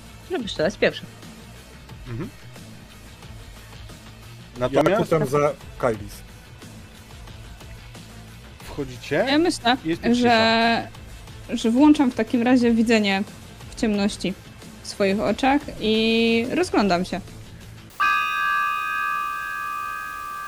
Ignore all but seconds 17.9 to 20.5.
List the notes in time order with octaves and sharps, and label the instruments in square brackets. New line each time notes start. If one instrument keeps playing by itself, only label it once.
[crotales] D6 D#6 G6 G#6 D#7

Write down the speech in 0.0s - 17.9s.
żeby strzelać pierwszy. Mhm. Ja Natomiast kłócam za Kailis. wchodzicie, Ja myślę, że, że włączam w takim razie widzenie w ciemności w swoich oczach i rozglądam się.